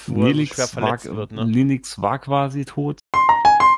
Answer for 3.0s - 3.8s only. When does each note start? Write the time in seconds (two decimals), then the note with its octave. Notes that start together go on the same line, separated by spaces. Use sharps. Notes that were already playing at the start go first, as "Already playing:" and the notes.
3.14 C6
3.29 A#5
3.45 G#5
3.60 C6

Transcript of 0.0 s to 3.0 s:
wo, wo Nilix schwer verletzt war, wird. Ne? Nilix war quasi tot.